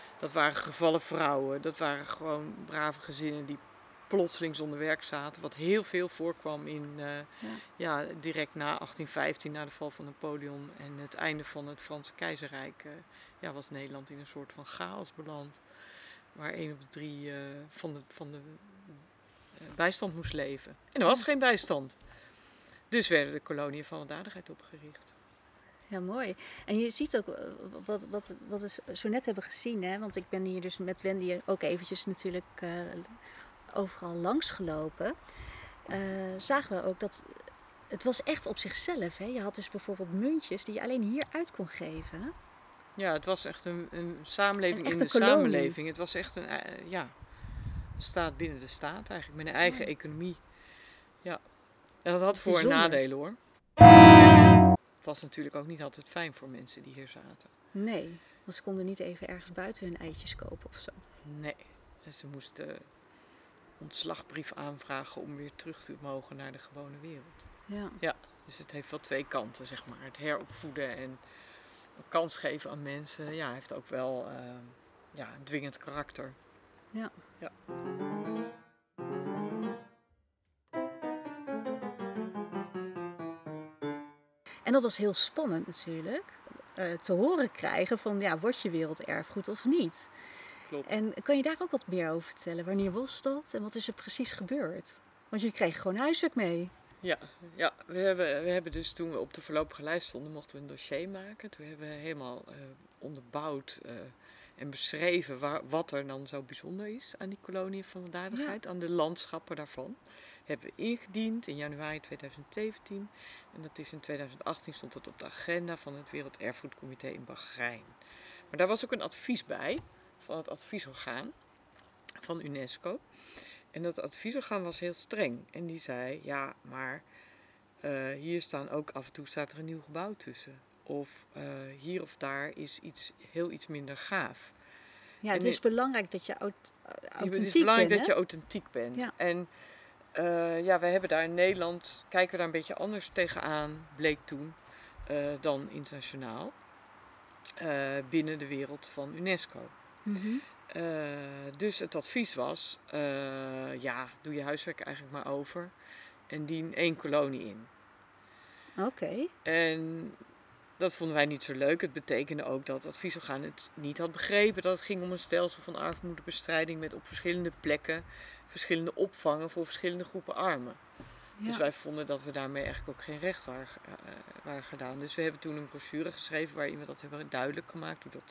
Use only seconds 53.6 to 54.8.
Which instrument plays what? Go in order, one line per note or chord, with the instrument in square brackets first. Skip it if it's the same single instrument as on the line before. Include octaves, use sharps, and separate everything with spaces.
[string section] F#2 [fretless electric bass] A2 E3 [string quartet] D#4 E4 [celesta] F5 F#5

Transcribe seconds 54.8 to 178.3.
Het was natuurlijk ook niet altijd fijn voor mensen die hier zaten. Nee, want ze konden niet even ergens buiten hun eitjes kopen of zo. Nee, en ze moesten ontslagbrief aanvragen om weer terug te mogen naar de gewone wereld. Ja. ja, dus het heeft wel twee kanten, zeg maar. Het heropvoeden en een kans geven aan mensen, ja, heeft ook wel uh, ja, een dwingend karakter. Ja. ja. En dat was heel spannend natuurlijk. Uh, te horen krijgen van ja, word je werelderfgoed of niet? Klopt. En kan je daar ook wat meer over vertellen? Wanneer was dat en wat is er precies gebeurd? Want je kreeg gewoon huiswerk mee. Ja, ja we, hebben, we hebben dus toen we op de voorlopige lijst stonden, mochten we een dossier maken. Toen hebben we helemaal uh, onderbouwd uh, en beschreven waar, wat er dan zo bijzonder is aan die koloniën van weldadigheid, ja. aan de landschappen daarvan. Hebben we ingediend in januari 2017 en dat is in 2018 stond het op de agenda van het Werelderfgoedcomité in Bahrein. Maar daar was ook een advies bij van het adviesorgaan van UNESCO. En dat adviesorgaan was heel streng. En die zei, ja, maar uh, hier staan ook af en toe staat er een nieuw gebouw tussen. Of uh, hier of daar is iets heel iets minder gaaf. Ja, het en is belangrijk dat je aut authentiek Het is belangrijk bent, dat je authentiek bent. Ja. En uh, ja, wij hebben daar in Nederland, kijken we daar een beetje anders tegenaan, bleek toen, dan internationaal. binnen de wereld van UNESCO. Mm -hmm. Uh, dus het advies was: ja, doe je huiswerk eigenlijk maar over en dien één kolonie in. Oké. Okay. En dat vonden wij niet zo leuk. Het betekende ook dat het adviesorgaan het niet had begrepen dat het ging om een stelsel van armoedebestrijding met op verschillende plekken verschillende opvangen voor verschillende groepen armen. Ja. Dus wij vonden dat we daarmee eigenlijk ook geen recht waren, uh, waren gedaan. Dus we hebben toen een brochure geschreven waarin we dat hebben duidelijk gemaakt hoe dat